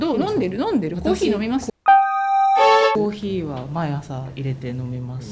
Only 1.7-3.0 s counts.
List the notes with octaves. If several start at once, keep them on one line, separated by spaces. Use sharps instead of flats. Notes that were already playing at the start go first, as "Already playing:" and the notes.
G5 D#6
A4 C#5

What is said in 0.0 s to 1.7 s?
どう？飲んでる？飲んでる？コーヒー飲みます？